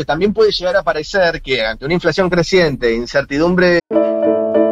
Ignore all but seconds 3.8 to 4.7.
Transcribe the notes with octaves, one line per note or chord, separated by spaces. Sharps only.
A3 E4 D5
A3 E4 D5
A3 E4 D5